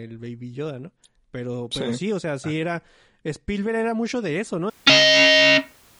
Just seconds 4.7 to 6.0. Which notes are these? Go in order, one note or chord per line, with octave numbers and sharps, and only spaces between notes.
C#4 D#5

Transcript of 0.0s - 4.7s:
el Baby Yoda, ¿no? Pero, pero Sí. sí, o sea, sí era, Spielberg era mucho de eso, ¿no?